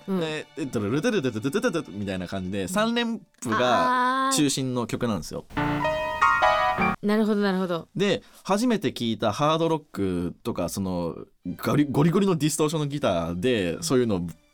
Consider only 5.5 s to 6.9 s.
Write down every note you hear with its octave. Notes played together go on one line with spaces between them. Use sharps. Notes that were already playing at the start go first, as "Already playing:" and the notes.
A#1 D3 D4
D#5 A#5 B5
A#5 C6 C#6 D#6 F6 A#6
D#5 E5 F#5 G#5 B5 D6
G#1 F#3 A3 G5 C#6 D7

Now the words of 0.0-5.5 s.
うんででダラダラダラダラダラみたいな感じで3連符が中心の曲なんですよ。